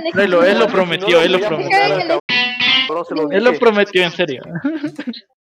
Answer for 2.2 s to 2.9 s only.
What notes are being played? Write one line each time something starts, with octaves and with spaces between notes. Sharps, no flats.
B3
B3
C4